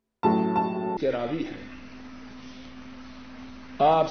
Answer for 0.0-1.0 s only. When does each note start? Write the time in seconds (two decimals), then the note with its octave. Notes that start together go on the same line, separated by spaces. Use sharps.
0.23 A1 A2 F#3 A5
0.56 A5